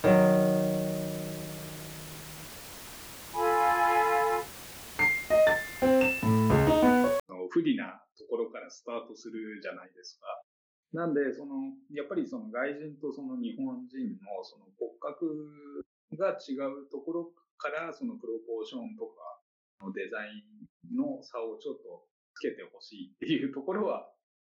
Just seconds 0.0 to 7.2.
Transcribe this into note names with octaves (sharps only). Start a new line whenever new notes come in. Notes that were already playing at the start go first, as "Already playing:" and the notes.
D#3 F#3
F4 A4 G#5 B5
C7
D#5
A6
C4
E7
A2
C#2
D#4
B3
C#5